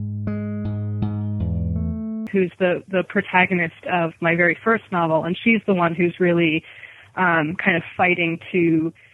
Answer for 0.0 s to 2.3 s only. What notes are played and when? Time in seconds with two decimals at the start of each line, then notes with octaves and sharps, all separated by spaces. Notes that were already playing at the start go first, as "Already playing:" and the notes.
Already playing: G#2
0.27 G#3
0.65 G#2
1.02 G#2
1.40 E2
1.76 A3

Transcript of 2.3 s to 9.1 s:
who's the the protagonist of my very first novel, and she's the one who's really um, kind of fighting to